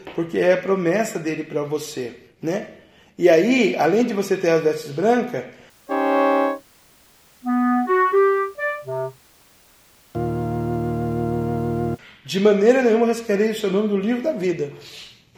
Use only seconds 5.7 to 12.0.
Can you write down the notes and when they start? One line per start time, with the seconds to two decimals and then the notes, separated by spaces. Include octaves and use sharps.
5.90 C#4 D#4 G4 C5 C#5
7.45 B3
7.86 F#4
8.13 G4
8.58 D5
8.84 C3
10.15 D#2 A#2 F4